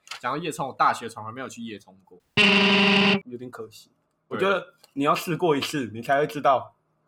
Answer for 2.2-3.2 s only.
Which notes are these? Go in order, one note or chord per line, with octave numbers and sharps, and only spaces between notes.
G3 G#3